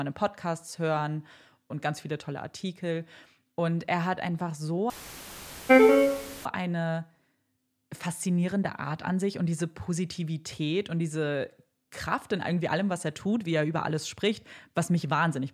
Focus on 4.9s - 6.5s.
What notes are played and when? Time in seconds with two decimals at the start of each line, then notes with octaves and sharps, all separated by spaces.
5.69 C4
5.79 A4
5.88 C#4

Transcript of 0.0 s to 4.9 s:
man in Podcasts hören und ganz viele tolle Artikel. Und er hat einfach so